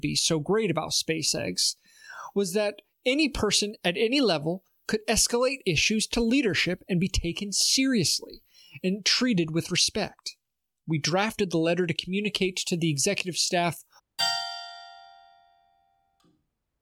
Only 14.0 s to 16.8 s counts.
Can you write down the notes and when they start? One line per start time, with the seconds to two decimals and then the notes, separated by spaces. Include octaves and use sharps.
14.19 F5 G5 A#5